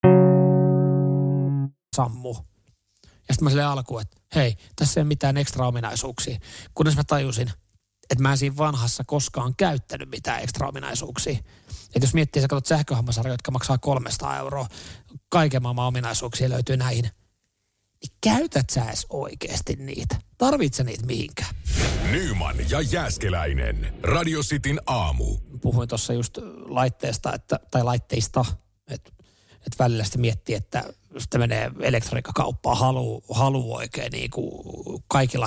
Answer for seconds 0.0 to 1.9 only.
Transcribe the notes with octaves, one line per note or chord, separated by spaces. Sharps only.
C#3 F#3